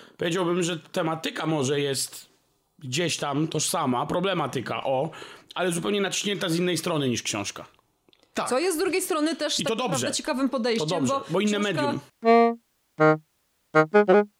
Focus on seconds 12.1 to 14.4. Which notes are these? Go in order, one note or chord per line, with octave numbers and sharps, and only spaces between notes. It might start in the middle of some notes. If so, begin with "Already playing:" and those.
A#3
D#3
D#3
G#3
F#3
G#3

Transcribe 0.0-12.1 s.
powiedziałbym, że tematyka może jest gdzieś tam tożsama, problematyka, o, ale zupełnie naciśnięta z innej strony niż książka. Tak. Co jest z drugiej strony też I tak to dobrze. naprawdę ciekawym podejściem, To dobrze, bo, bo inne książka, medium.